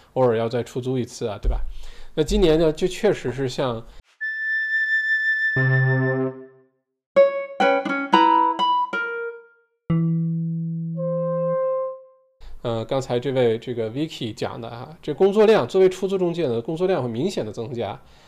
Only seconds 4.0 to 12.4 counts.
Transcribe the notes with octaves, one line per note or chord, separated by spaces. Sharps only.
A6
C3
C#5
C#4 B4 G5
C#4 D4
E4 B4 A#5 B5
B5
A#4
E3
C5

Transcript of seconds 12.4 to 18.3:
呃，刚才这位这个 Vicky 讲的啊，这工作量作为出租中介的工作量会明显的增加，